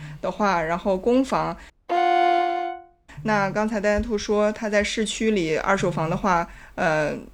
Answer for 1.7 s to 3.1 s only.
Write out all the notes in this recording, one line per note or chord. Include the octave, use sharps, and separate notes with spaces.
F4 F#5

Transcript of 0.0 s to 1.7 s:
的话，然后公房。